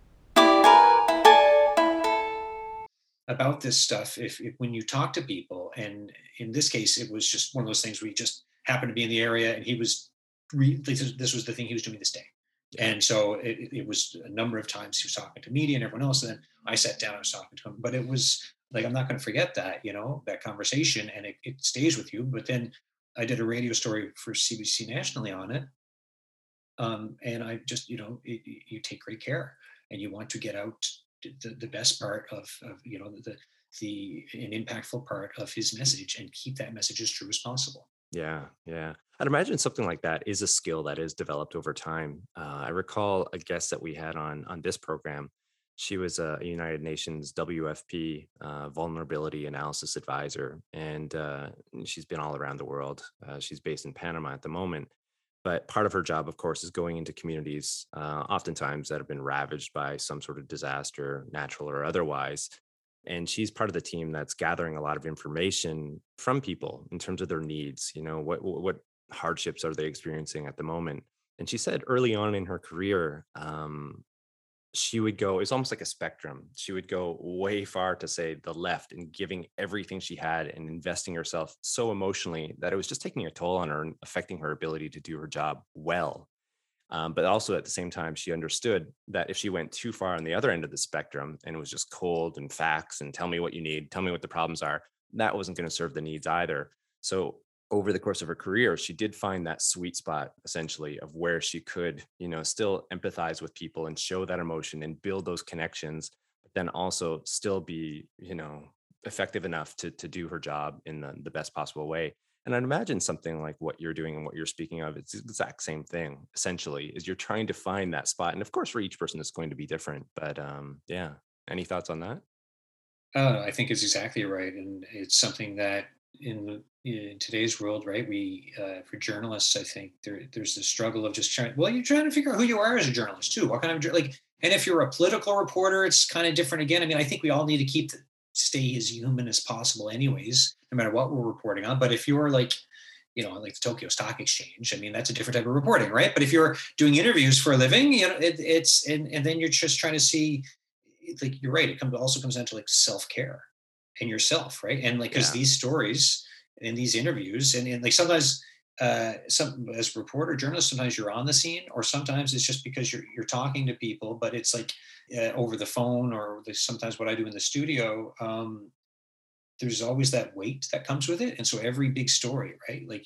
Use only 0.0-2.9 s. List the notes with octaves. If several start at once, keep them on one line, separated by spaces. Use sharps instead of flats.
E4 G4 D5 D6
A#4 B4 G#5
E4
A4 D5 G#5 A5
E4
A4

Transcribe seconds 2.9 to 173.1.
about this stuff if, if when you talk to people, and in this case, it was just one of those things where he just happened to be in the area, and he was re, this was the thing he was doing this day and so it, it, was a number of times he was talking to media and everyone else. And then I sat down and was talking to him. But it was like, I'm not going to forget that, you know, that conversation and it, it stays with you. But then I did a radio story for CBC nationally on it. Um, and I just, you know, it, you take great care and you want to get out the, the best part of, of, you know, the, the, an impactful part of his message and keep that message as true as possible. Yeah, yeah. I'd imagine something like that is a skill that is developed over time. Uh, I recall a guest that we had on on this program. She was a United Nations WFP uh, vulnerability analysis advisor, and uh, she's been all around the world. Uh, she's based in Panama at the moment, but part of her job, of course, is going into communities, uh, oftentimes that have been ravaged by some sort of disaster, natural or otherwise, and she's part of the team that's gathering a lot of information from people in terms of their needs you know what what hardships are they experiencing at the moment and she said early on in her career um, she would go it's almost like a spectrum she would go way far to say the left and giving everything she had and investing herself so emotionally that it was just taking a toll on her and affecting her ability to do her job well um, but also at the same time, she understood that if she went too far on the other end of the spectrum and it was just cold and facts and tell me what you need, tell me what the problems are, that wasn't going to serve the needs either. So over the course of her career, she did find that sweet spot essentially of where she could, you know, still empathize with people and show that emotion and build those connections, but then also still be, you know, effective enough to to do her job in the, the best possible way. And I'd imagine something like what you're doing and what you're speaking of, it's the exact same thing, essentially, is you're trying to find that spot. And of course, for each person, it's going to be different. But um, yeah, any thoughts on that? Uh, I think it's exactly right. And it's something that in, in today's world, right, we, uh, for journalists, I think there, there's the struggle of just trying, well, you're trying to figure out who you are as a journalist too. What kind of, like, and if you're a political reporter, it's kind of different again. I mean, I think we all need to keep, the, stay as human as possible anyways no matter what we're reporting on. But if you're like, you know, like the Tokyo Stock Exchange, I mean, that's a different type of reporting, right? But if you're doing interviews for a living, you know, it, it's and and then you're just trying to see, like you're right. It comes also comes down to like self care and yourself, right? And like because yeah. these stories and these interviews and, and like sometimes uh, some as a reporter journalist sometimes you're on the scene or sometimes it's just because you're you're talking to people but it's like uh, over the phone or sometimes what i do in the studio um, there's always that weight that comes with it and so every big story right like